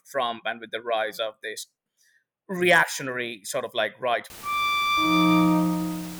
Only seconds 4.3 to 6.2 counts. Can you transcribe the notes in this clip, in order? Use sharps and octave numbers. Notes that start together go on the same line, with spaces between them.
D6
F3 D#4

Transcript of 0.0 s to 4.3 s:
trump and with the rise of this reactionary sort of like right